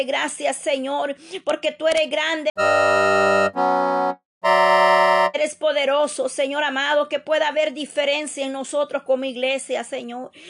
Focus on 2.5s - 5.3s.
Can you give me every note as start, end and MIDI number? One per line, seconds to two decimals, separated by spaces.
2.58 3.46 43
2.58 3.46 55
2.58 3.46 75
2.58 3.46 88
2.58 3.46 89
3.56 4.10 54
3.56 4.10 59
3.56 4.10 61
4.44 5.26 54
4.44 5.26 74
4.44 5.26 76
4.44 5.26 82
4.44 5.26 84